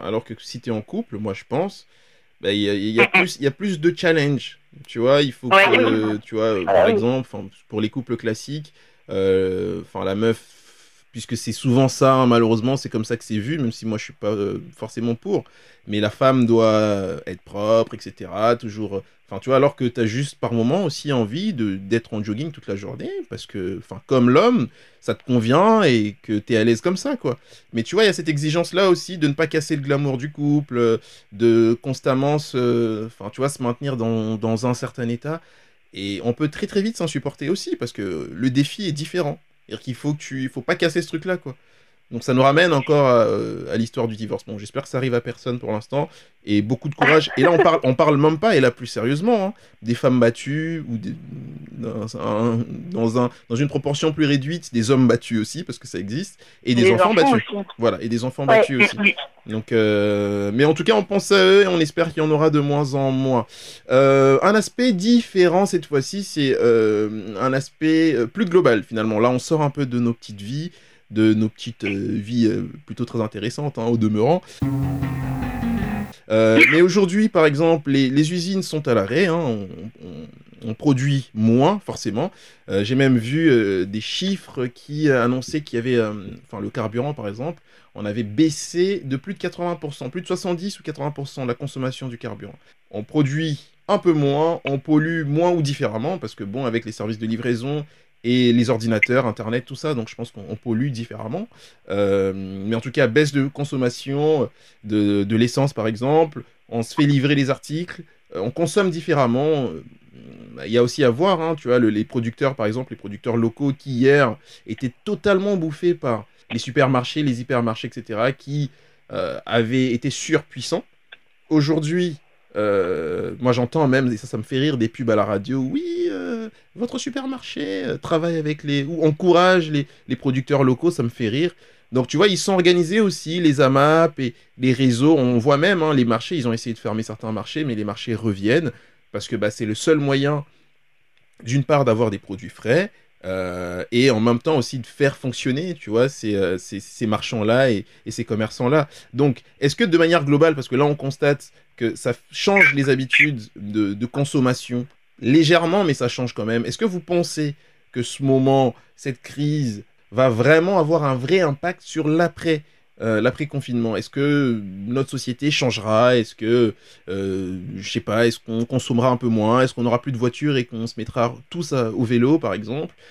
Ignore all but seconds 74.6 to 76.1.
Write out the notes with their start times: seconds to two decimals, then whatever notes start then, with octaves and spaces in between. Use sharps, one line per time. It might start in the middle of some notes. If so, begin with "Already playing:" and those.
74.62 C3 C#4
74.82 E2
75.02 C3 C4
75.22 F1
75.41 F1 B3
75.62 F1 A#3
75.77 G3
75.82 F1 G#3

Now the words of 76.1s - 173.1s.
Euh, mais aujourd'hui, par exemple, les, usines sont à l'arrêt. hein, on, on- produit moins forcément. J'ai même vu des chiffres qui annonçaient qu'il y avait, enfin le carburant par exemple, on avait baissé de plus de 80%, plus de 70 ou 80% la consommation du carburant. On produit un peu moins, on pollue moins ou différemment, parce que bon, avec les services de livraison et les ordinateurs, Internet, tout ça, donc je pense qu'on on pollue différemment. Euh, mais en tout cas, baisse de consommation de, de l'essence par exemple, on se fait livrer les articles, euh, on consomme différemment. Euh, Il y a aussi à voir, hein, tu vois, le- les producteurs par exemple, les producteurs locaux qui hier étaient totalement bouffés par les supermarchés, les hypermarchés, etc., qui avaient été surpuissants. Aujourd'hui, euh, moi j'entends même, et ça, ça me fait rire, des pubs à la radio. Oui, euh, votre supermarché euh, travaille avec les. ou encourage les, les producteurs locaux, ça me fait rire. Donc tu vois, ils sont organisés aussi, les AMAP et les réseaux. On voit même, hein, les marchés, ils ont essayé de fermer certains marchés, mais les marchés reviennent parce que bah, c'est le seul moyen, d'une part, d'avoir des produits frais. Euh, et en même temps aussi de faire fonctionner, tu vois, ces, euh, ces, marchands-là et, ces commerçants-là. Donc, est-ce que de manière globale, parce que là on constate que ça change les habitudes de, de consommation légèrement, mais ça change quand même, est-ce que vous pensez que ce moment, cette crise, va vraiment avoir un vrai impact sur l'après euh, l'après-confinement Est-ce que notre société changera? Est-ce que, euh, je sais pas, est-ce qu'on consommera un peu moins? Est-ce qu'on aura plus de voitures et qu'on se mettra tous à- au vélo, par exemple?